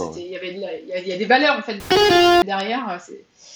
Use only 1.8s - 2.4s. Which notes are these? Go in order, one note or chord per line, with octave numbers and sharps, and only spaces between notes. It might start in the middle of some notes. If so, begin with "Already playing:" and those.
F#4
G#4
F4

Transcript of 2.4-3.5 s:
derrière. C'est